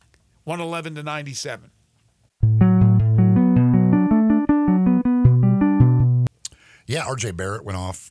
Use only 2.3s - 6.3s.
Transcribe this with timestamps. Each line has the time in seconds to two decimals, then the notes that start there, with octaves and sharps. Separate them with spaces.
2.43 A2
2.61 F#3
2.81 A2
2.99 A2
3.18 F#3
3.36 B3
3.56 B2
3.74 F#3
3.93 D4
4.11 A3
4.30 D4
4.49 D4
4.68 F#3
4.86 B3
5.05 B3
5.24 B2
5.43 G3
5.61 D4
5.80 B2
5.99 B2